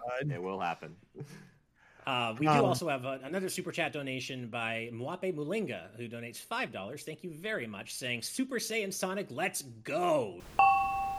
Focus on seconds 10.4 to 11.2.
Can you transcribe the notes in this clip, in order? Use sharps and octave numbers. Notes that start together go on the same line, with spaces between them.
G5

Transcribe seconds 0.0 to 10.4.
it will happen. Uh, we do Um, also have uh, another super chat donation by Mwape Mulinga, who donates five dollars. Thank you very much, saying Super Saiyan Sonic, let's go!